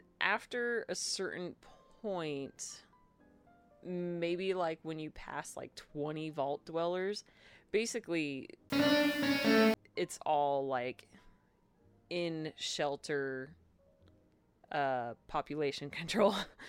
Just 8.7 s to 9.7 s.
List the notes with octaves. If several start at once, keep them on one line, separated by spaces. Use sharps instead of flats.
C#4
D4
C#4
A3